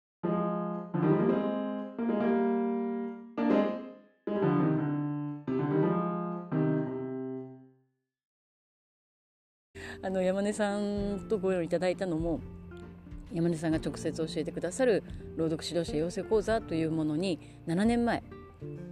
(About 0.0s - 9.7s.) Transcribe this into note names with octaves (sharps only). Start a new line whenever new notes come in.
F3 G#3
D3 F3
D#3 G3
F3 G#3
G3 A#3
G#3 C4
A#3
G#3
G3 A#3
A#3 D4
G#3 C4
G#3
G3
D3 F3
C3 D#3
D3
C3
D3
D#3 G3
F3 G#3
C3 D#3
C3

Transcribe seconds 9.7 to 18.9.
あの山根さんとご用意いただいたのも山根さんが直接教えてくださる 朗読指導者養成講座というものに7年前